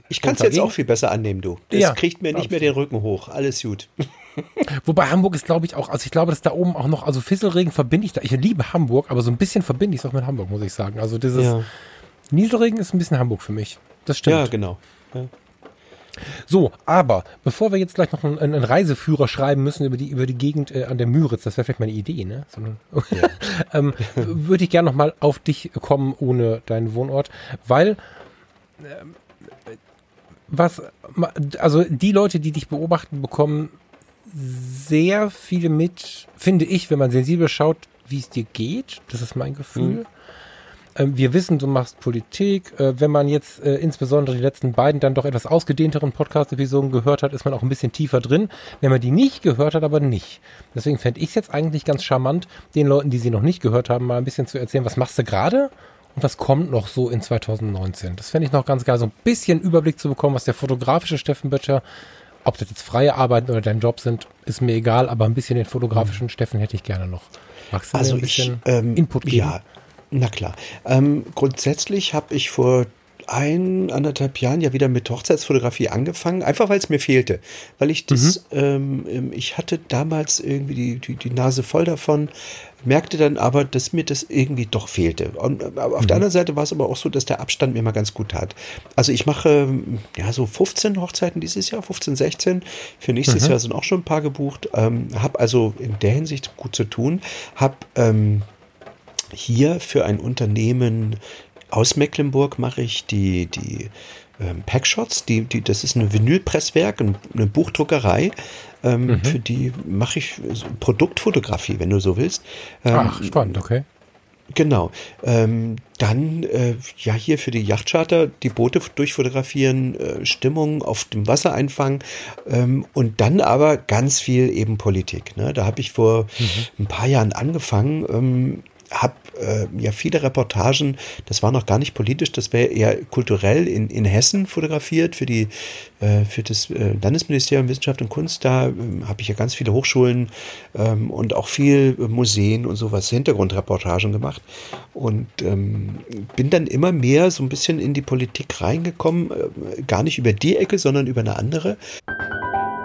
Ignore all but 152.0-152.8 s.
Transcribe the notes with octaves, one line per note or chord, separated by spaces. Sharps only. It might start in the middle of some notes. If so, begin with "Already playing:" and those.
G6
G6
F#6
B5
G5